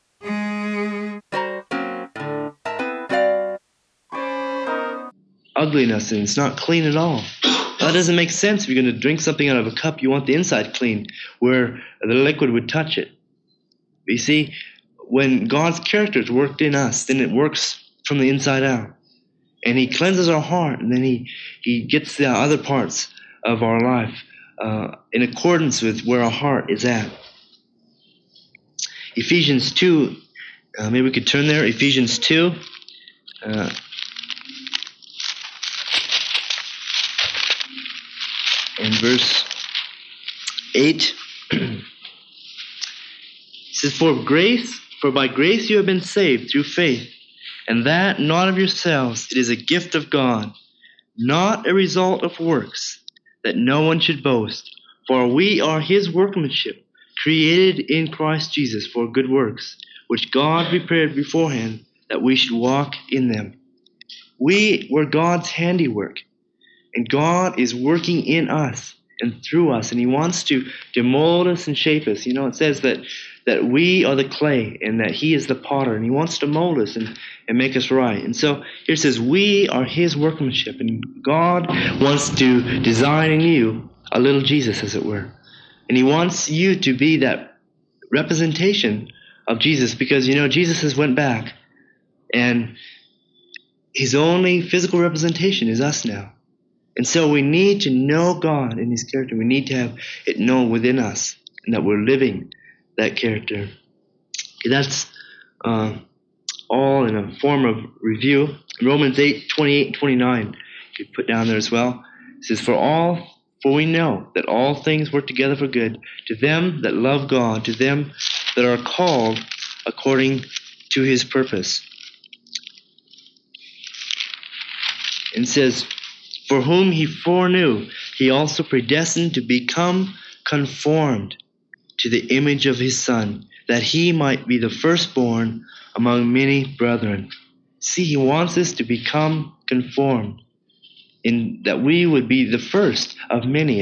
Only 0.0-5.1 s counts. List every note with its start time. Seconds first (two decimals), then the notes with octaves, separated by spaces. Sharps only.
0.24 G#3 G#4
1.32 G3 F#4 C5 A#5
1.71 F#3 A#3 C4 C#4
2.16 A2 D3
2.65 G#2 A#4 E5 A5
2.79 B3 C4 E4 B4
3.09 G3 C4 F#4 C#5 D5 F5
4.12 C#4 C5 D5 G#5 B5 C#6
4.67 B3 D#4 A#4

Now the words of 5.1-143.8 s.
ugliness and it's not clean at all. That doesn't make sense. If you're going to drink something out of a cup, you want the inside clean, where the liquid would touch it. But you see, when God's character is worked in us, then it works from the inside out. And He cleanses our heart, and then He, he gets the other parts of our life uh, in accordance with where our heart is at. Ephesians 2, uh, maybe we could turn there. Ephesians 2. Uh, in verse 8 it says for grace for by grace you have been saved through faith and that not of yourselves it is a gift of god not a result of works that no one should boast for we are his workmanship created in christ jesus for good works which god prepared beforehand that we should walk in them we were god's handiwork and God is working in us and through us, and He wants to, to mold us and shape us. You know, it says that, that we are the clay and that He is the potter, and He wants to mold us and, and make us right. And so here it says, We are His workmanship, and God wants to design in you a little Jesus, as it were. And He wants you to be that representation of Jesus because, you know, Jesus has went back, and His only physical representation is us now. And so we need to know God in His character. We need to have it known within us and that we're living that character. That's uh, all in a form of review. Romans 8, 28, 29, you could put down there as well. It says, For all, for we know that all things work together for good to them that love God, to them that are called according to his purpose. And says, for whom he foreknew, he also predestined to become conformed to the image of his Son, that he might be the firstborn among many brethren. See, he wants us to become conformed, in that we would be the first of many.